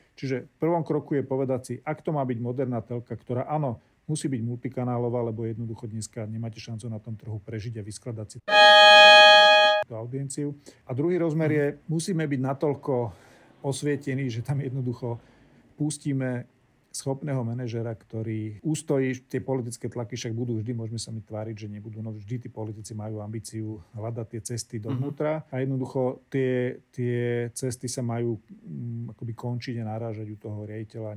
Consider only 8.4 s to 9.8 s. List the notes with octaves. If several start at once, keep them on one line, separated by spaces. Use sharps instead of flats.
D#5 G#5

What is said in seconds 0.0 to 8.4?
Čiže v prvom kroku je povedať si, ak to má byť moderná telka, ktorá áno, musí byť multikanálová, lebo jednoducho dneska nemáte šancu na tom trhu prežiť a vyskladať si